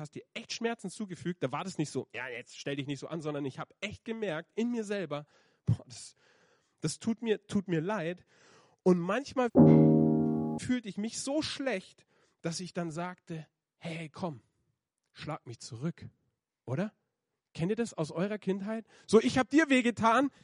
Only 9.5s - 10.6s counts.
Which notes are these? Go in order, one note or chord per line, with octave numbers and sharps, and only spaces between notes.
D#3 A#3 C#4 G4